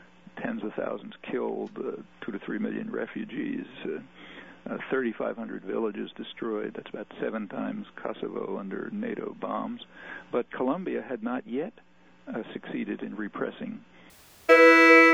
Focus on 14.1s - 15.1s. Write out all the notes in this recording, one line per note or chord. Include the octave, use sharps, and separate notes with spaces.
E4 B4